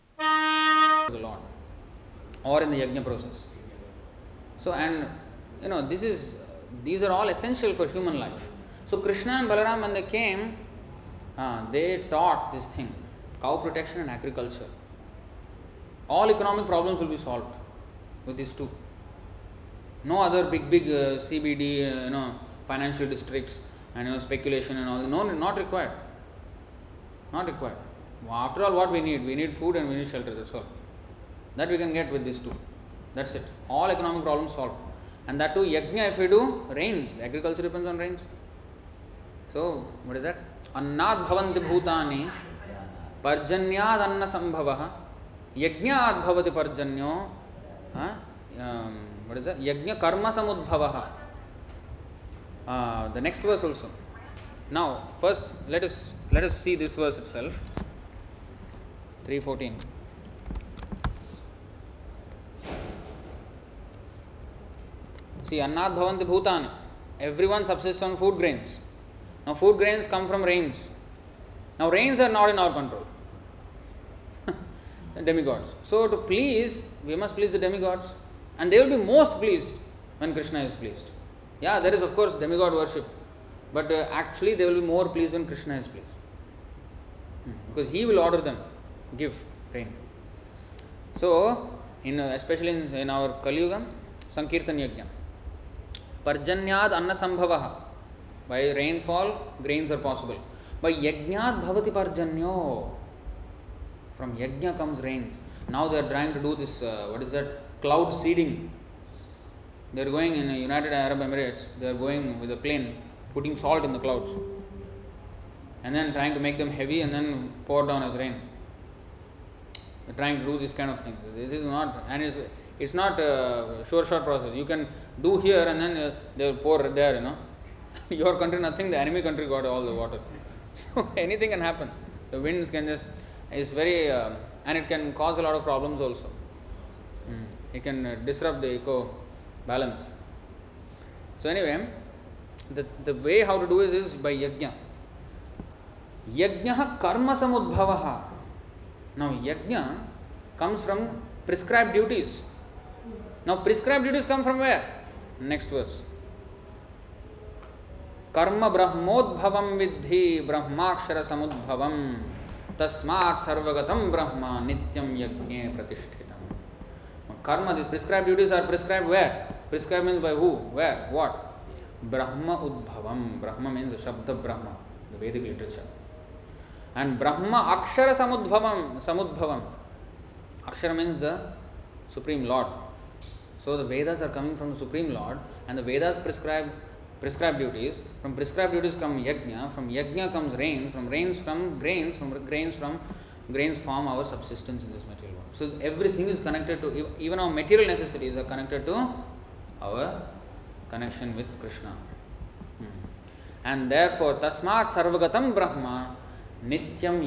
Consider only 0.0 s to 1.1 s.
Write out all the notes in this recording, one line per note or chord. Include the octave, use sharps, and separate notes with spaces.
D#4 D#5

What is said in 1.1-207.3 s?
the lord or in the yajna process. So and you know this is these are all essential for human life. So krishna and balaram when they came uh, they taught this thing cow protection and agriculture all economic problems will be solved with these two no other big big uh, cbd uh, you know financial districts and you know speculation and all no not required not required after all what we need we need food and we need shelter that's all That we can get with these two. That's it. All economic problems solved. And that too, yajna, if we do, rains. Agriculture depends on rains. So, what is that? Annad bhavanti bhutani parjanyad anna sambhava yajnad bhavati parjanyo huh? um, what is that? Yajna karma samudbhava. Uh, the next verse also. Now, first let us let us see this verse itself. 314. See, annad bhavanti bhutani. Everyone subsists on food grains. Now, food grains come from rains. Now, rains are not in our control. demigods. So, to please, we must please the demigods. And they will be most pleased when Krishna is pleased. Yeah, there is, of course, demigod worship. But uh, actually, they will be more pleased when Krishna is pleased. Hmm. Because he will order them, give rain. So, in, uh, especially in, in our Kali Yuga, Sankirtan Yajna. Parjanyad Anna Sambhavaha. By rainfall, grains are possible. By Yajnad Bhavati Parjanyo. From Yajna comes rains. Now they are trying to do this, uh, what is that? Cloud seeding. They are going in United Arab Emirates, they are going with a plane, putting salt in the clouds. And then trying to make them heavy and then pour down as rain. They're trying to do this kind of thing. This is not, and it's, it's not a sure shot process. You can do here and then uh, they will pour there, you know. Your country, nothing, the enemy country got all the water. So anything can happen. The winds can just, it's very, uh, and it can cause a lot of problems also. Mm. It can uh, disrupt the eco balance. So, anyway, the, the way how to do it is by yajna. Yajna karma samudbhavaha. Now, yajna comes from prescribed duties. Now, prescribed duties come from where? Next verse. कर्म ब्रह्मोद्भवम विद्धि ब्रह्माक्षर समुद्भवम तस्मात् सर्वगतम ब्रह्म नित्यम यज्ञे प्रतिष्ठितम। कर्म this prescribe duties are prescribe where prescribe means by who where what ब्रह्म उद्भवम ब्रह्म means शब्द ब्रह्म the वैदिक लिटरेचर एंड ब्रह्म अक्षर समुद्भवम समुद्भवम अक्षर means the supreme lord so the vedas are coming from the supreme lord and the vedas prescribe prescribed duties. From prescribed duties come yajna. From yajna comes rains. From rains come grains. From grains from grains form our subsistence in this material world. So everything is connected to even our material necessities are connected to our connection with Krishna. Hmm. And therefore, tasmat sarvagatam brahma nityam